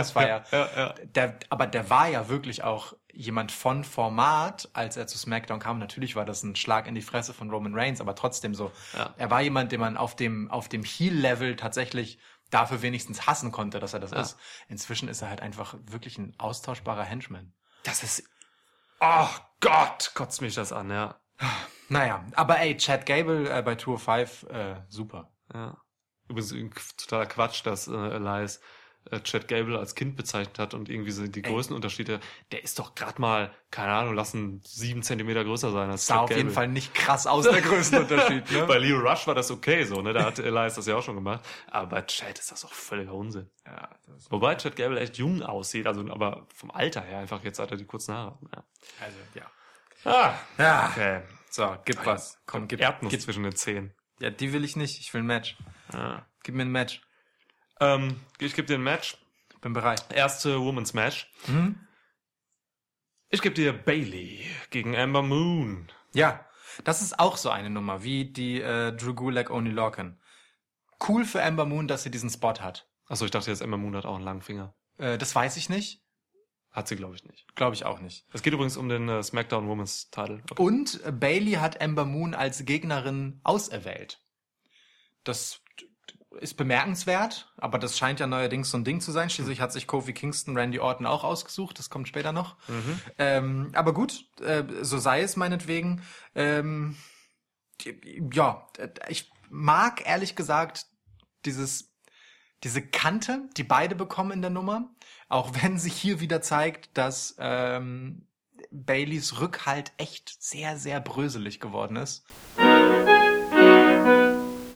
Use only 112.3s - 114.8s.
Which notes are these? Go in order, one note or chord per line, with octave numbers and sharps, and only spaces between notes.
F#3 B3 D#4 A#4 A#5
G#4 G#5
F#3 B3 D#4 F#4 F#5
B3 B4